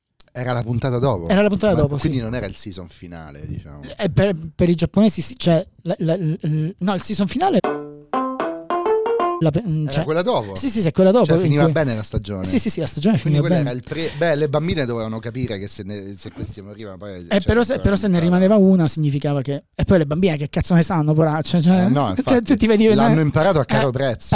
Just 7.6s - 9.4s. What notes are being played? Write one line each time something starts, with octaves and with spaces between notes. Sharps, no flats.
D3
C4
E3
F4
A4
A#4
F4